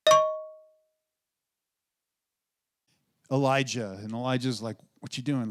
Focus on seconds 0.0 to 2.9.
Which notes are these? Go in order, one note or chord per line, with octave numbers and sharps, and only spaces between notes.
D#5 C#6